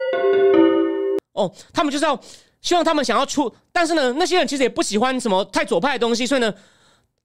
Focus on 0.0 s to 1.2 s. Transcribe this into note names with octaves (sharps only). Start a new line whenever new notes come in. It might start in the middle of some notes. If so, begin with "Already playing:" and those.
Already playing: C5
G4
G4
E4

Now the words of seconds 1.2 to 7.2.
哦，他们就是要希望他们想要出，但是呢，那些人其实也不喜欢什么太左派的东西，所以呢，